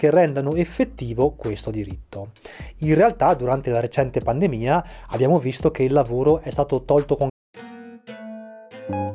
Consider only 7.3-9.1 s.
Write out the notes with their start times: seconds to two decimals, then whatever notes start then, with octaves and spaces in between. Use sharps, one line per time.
7.54 G2 A#3 B3
8.07 A3 B4 C#5
8.71 A2 B3 C4
8.89 G2 G#5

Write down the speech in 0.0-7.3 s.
che rendano effettivo questo diritto. In realtà, durante la recente pandemia abbiamo visto che il lavoro è stato tolto con